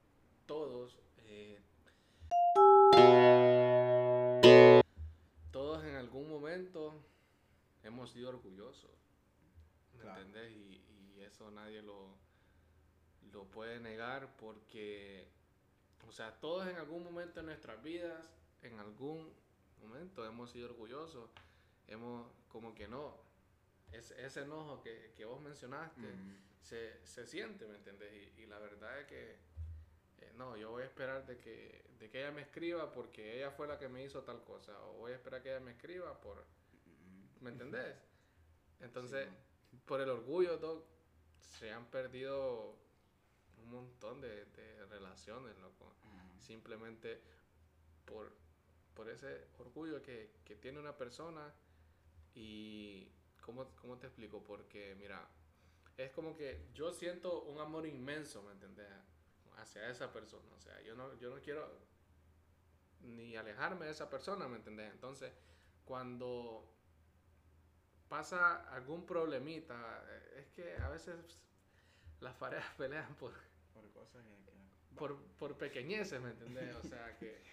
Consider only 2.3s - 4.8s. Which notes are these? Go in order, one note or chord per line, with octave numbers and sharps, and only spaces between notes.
F5
G4 G#5 E6
B2 F5
D#5
B2 A4 C#5 B5 C6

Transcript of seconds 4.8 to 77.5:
todos en algún momento hemos sido orgullosos, ¿me Claro. entendés? Y, y eso nadie lo, lo puede negar porque, o sea, todos en algún momento de nuestras vidas, en algún momento hemos sido orgullosos, hemos, como que no, ese, ese enojo que, que vos mencionaste, se, se siente, ¿me entiendes? Y, y la verdad es que, eh, no, yo voy a esperar de que, de que ella me escriba porque ella fue la que me hizo tal cosa, o voy a esperar que ella me escriba por, ¿me entendés? Entonces, Sí, por el orgullo, Doc, se han perdido un montón de, de relaciones, loco. Simplemente por, por ese orgullo que, que tiene una persona y, ¿cómo, ¿cómo te explico? Porque, mira, es como que yo siento un amor inmenso, ¿me entendés? Hacia esa persona. O sea, yo no, yo no quiero ni alejarme de esa persona, ¿me entendés? Entonces, cuando pasa algún problemita, eh, es que a veces las parejas pelean por, Por cosas que... Por, por pequeñeces, ¿me entendés? O sea, que,